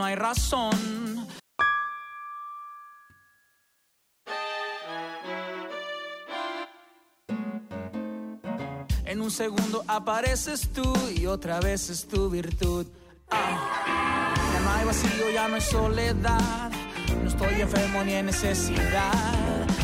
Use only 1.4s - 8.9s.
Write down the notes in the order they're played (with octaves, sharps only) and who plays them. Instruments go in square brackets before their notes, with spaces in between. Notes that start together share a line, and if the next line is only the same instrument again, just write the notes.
[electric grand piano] D6 G#6
[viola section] G#4 D#5 G5 A5
E3 G#5
F#3 E4
D5
D4 E4 F4 G5 C6
[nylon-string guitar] F#3 G#3 A3 B3 G#4 C#5
F#2 G#3
A3 C4 D#4
D#3 F#3 G#3 A#3
E2 C#3 G#4 F5 G5 G#5